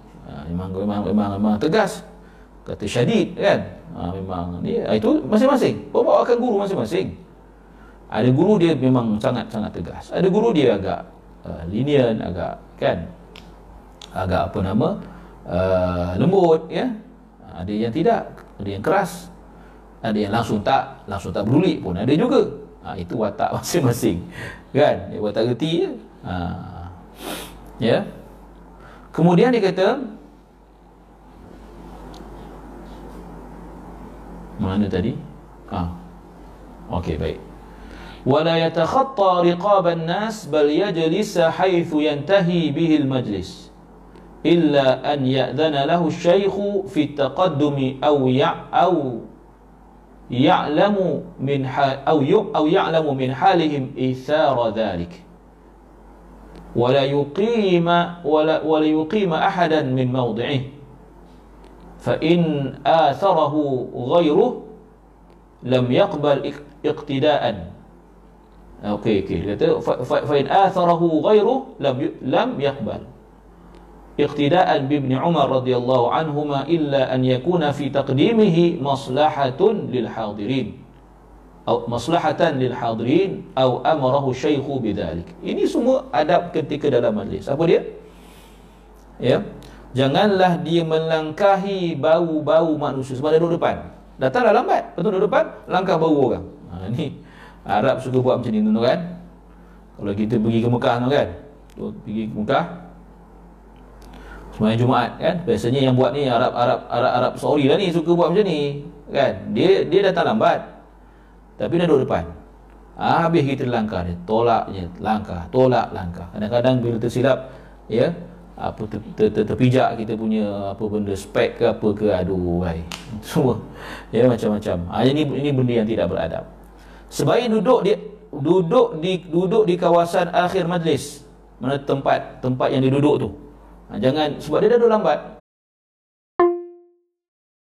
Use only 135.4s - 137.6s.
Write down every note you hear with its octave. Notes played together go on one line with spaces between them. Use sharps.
F4